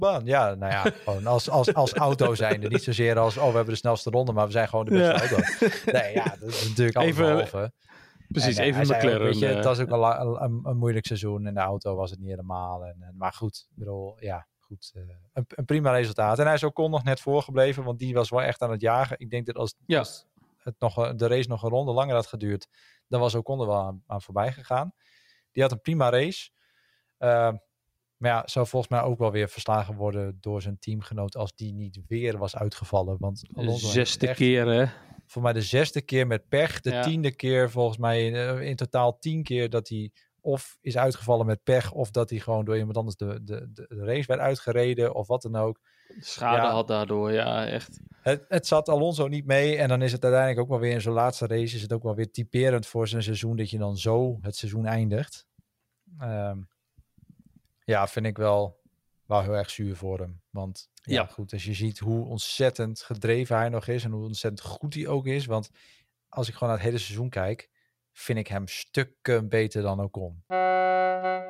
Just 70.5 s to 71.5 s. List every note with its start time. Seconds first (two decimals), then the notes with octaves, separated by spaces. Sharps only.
70.51 F#3
71.23 F#3